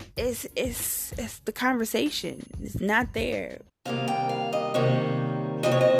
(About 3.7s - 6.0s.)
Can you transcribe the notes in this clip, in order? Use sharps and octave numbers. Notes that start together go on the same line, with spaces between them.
C3 D#3 G3 A#3 F5
G5
F5
D#5
C3 D#3 G3 A#3 C#5
C3 F3 C4 D#5
C#5
D#5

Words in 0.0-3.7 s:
it's it's it's the conversation. It's not there.